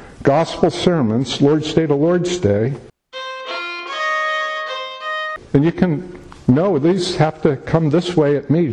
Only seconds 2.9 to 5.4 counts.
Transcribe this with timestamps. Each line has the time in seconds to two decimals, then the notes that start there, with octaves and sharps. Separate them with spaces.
3.13 C5
3.47 F4
3.87 C#5 D#5
4.67 C5
5.00 D#5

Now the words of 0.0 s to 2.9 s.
gospel sermons, Lord's Day to Lord's Day,